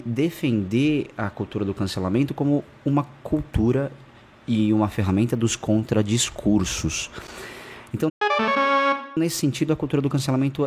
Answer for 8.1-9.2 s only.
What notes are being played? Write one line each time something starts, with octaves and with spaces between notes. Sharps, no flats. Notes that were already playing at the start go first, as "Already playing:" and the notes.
G#4
D5
A3
C#5
C#4